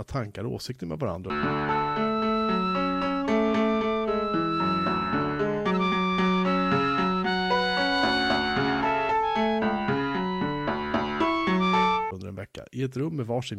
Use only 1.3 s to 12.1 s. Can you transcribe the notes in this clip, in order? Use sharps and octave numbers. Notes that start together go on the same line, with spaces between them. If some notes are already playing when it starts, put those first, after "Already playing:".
Already playing: D2 E6
D3
A4 E6
A3
A3
F#3
C#4
C#4
C#6
A3 D6
A3
A3
G#3 E6
E3
F#2
D2
D3
G#3
F#3 D6
E6
D6
F#3
F#3
C#4 E6
C#3
F#3
F#3 F#5
B4
C#4
D2
D2
C#3
A4 E5
A4 A5
G#5
A3
C#2 B5
C#3
F#3
D3
D2
D2
E4 C#6
F#3
D6
A4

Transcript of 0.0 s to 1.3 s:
tankar och åsikter med varandra